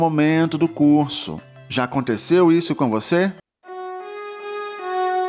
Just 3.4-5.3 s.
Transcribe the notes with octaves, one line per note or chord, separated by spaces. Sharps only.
F#4
G#4
G#4
F#4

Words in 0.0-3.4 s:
momento do curso. Já aconteceu isso com você?